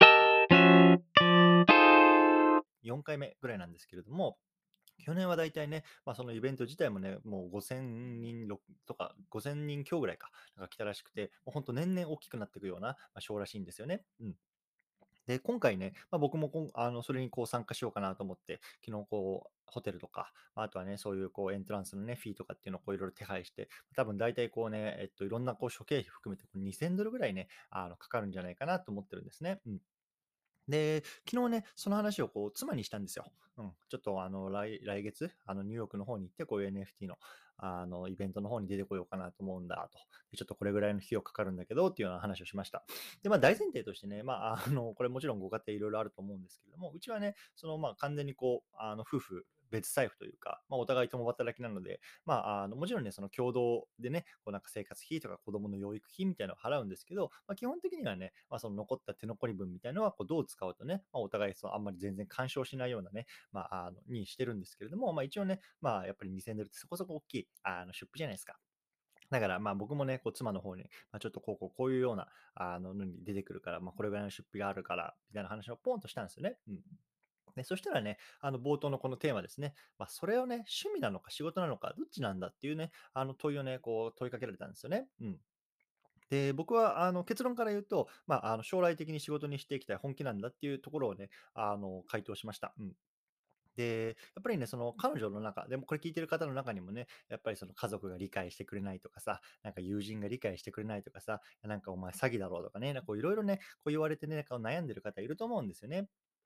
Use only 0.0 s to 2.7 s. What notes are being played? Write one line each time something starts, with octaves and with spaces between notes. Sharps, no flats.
G4 A#4 D#5 A5 E6
F3 C#4 F#4 E5
F3 D5
D#4 F4 G#4 A4 C5